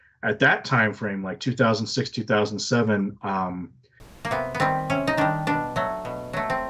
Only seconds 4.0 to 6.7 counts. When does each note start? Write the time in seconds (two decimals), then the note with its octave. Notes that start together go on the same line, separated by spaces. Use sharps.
4.25 A#3
4.31 C3 B3
4.55 B3
4.60 D#3 G3 C4
4.90 C3 C#4
5.07 D#4
5.17 D#3 G3 D4
5.47 B2 D4
5.76 F#3 A3
6.05 B2
6.33 F#3 A3
6.50 C4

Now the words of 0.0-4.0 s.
at that time frame, like 2006, 2007, um,